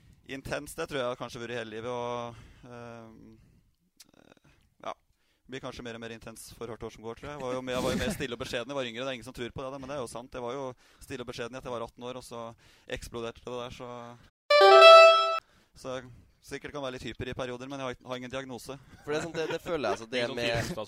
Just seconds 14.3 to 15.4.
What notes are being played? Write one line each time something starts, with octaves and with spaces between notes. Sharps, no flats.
D5
G4
E5
E5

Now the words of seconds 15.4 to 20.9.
så jeg sikkert kan være litt hyper i perioder, men jeg har, har ingen diagnose. For det, er sånn, det, det føler jeg altså, det sånn med.